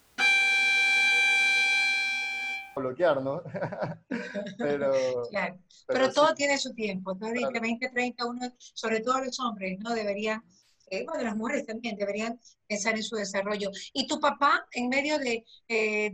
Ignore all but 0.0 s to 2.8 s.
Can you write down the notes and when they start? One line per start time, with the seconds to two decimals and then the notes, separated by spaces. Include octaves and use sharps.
0.18 G5 G#5